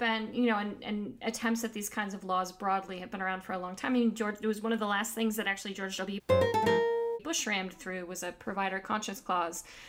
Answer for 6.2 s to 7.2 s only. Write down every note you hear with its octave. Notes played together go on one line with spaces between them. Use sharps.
F#2 C5
A#4
A4
F3 A3 A#4